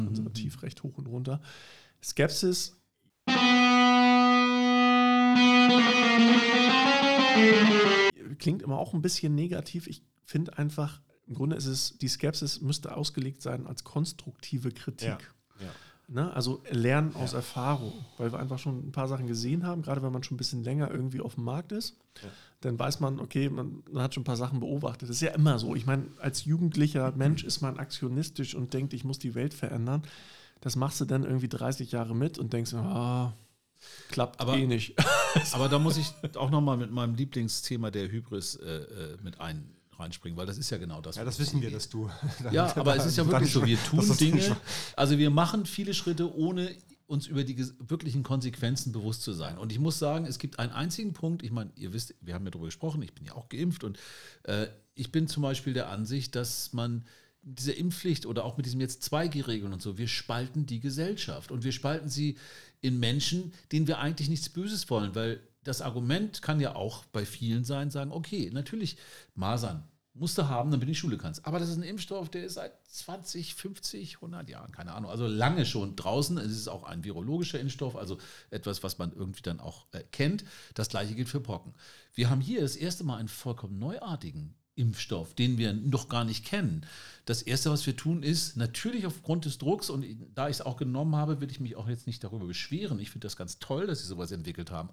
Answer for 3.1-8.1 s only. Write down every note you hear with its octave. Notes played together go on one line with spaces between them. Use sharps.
C4
B3
B3
B3
A#3
B3
A#3
A#3
B3
A#3
B3
C4
C#4
C#4
C4
A3
G#3
A3
G#3
G3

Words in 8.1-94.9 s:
klingt immer auch ein bisschen negativ. Ich finde einfach, im Grunde ist es, die Skepsis müsste ausgelegt sein als konstruktive Kritik. Ja, ja. Ne? Also lernen aus Erfahrung, weil wir einfach schon ein paar Sachen gesehen haben, gerade wenn man schon ein bisschen länger irgendwie auf dem Markt ist, dann weiß man, okay, man, man hat schon ein paar Sachen beobachtet. Das ist ja immer so. Ich meine, als jugendlicher Mensch ist man aktionistisch und denkt, ich muss die Welt verändern. Das machst du dann irgendwie 30 Jahre mit und denkst, ah, klappt Aber- eh nicht. Aber da muss ich auch nochmal mit meinem Lieblingsthema der Hybris äh, äh, mit ein, reinspringen, weil das ist ja genau das. Ja, das wissen wir, dass du. Ja, aber es ist ja wirklich so, wir tun Dinge, also wir machen viele Schritte, ohne uns über die wirklichen Konsequenzen bewusst zu sein. Und ich muss sagen, es gibt einen einzigen Punkt, ich meine, ihr wisst, wir haben ja darüber gesprochen, ich bin ja auch geimpft und äh, ich bin zum Beispiel der Ansicht, dass man mit dieser Impfpflicht oder auch mit diesem jetzt 2G-Regeln und so, wir spalten die Gesellschaft und wir spalten sie in Menschen, denen wir eigentlich nichts Böses wollen, weil das Argument kann ja auch bei vielen sein, sagen, okay, natürlich Masern, musst du haben, damit du in die Schule kannst. Aber das ist ein Impfstoff, der ist seit 20, 50, 100 Jahren, keine Ahnung, also lange schon draußen. Es ist auch ein virologischer Impfstoff, also etwas, was man irgendwie dann auch äh, kennt. Das gleiche gilt für Pocken. Wir haben hier das erste Mal einen vollkommen neuartigen Impfstoff, den wir noch gar nicht kennen. Das Erste, was wir tun, ist natürlich aufgrund des Drucks, und da ich es auch genommen habe, will ich mich auch jetzt nicht darüber beschweren. Ich finde das ganz toll, dass sie sowas entwickelt haben.